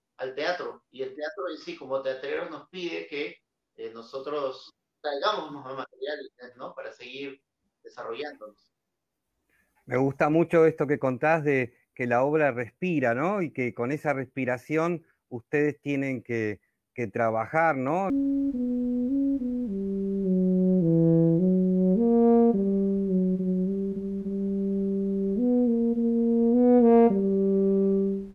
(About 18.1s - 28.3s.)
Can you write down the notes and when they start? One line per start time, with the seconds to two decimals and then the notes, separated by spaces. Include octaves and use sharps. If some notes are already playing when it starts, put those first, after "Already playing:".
Already playing: C#4
18.54 B3
19.11 C#4
19.40 B3
19.68 G3
20.25 F#3
20.82 E3
21.39 F#3
21.97 A#3
22.54 G3
23.10 F#3
23.39 F#3
23.67 G3
23.96 G3
24.25 G3
25.39 B3
25.67 A#3
25.96 A#3
26.53 B3
26.81 A#3
27.10 G3